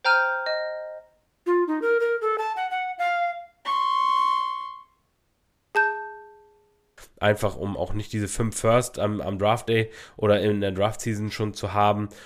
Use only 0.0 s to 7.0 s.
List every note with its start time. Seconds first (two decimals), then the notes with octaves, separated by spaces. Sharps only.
0.05 C5 G5 A#5 F6 G6 D#7
0.46 D#5
1.46 F4
1.67 D#4
1.82 A#4
2.00 A#4
2.21 A4
2.38 A5
2.56 F#5
2.71 F#5
2.98 F5
3.66 C6 C#6
5.75 G#4 A5 G6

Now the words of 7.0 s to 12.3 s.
Einfach um auch nicht diese fünf First am, am Draft Day oder in der Draft Season schon zu haben